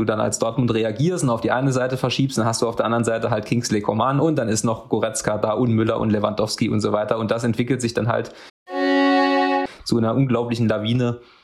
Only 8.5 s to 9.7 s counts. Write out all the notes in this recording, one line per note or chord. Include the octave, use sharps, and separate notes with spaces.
C#4 F#4